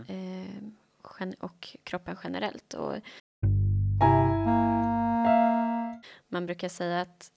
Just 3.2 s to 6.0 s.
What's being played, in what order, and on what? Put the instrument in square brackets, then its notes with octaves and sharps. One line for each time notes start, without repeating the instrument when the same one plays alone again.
[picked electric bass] G1
[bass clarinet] C3 [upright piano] E4 G#5 A#5
[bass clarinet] A#3
[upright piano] E5 F5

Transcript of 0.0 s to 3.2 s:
eh, och kroppen generellt. Och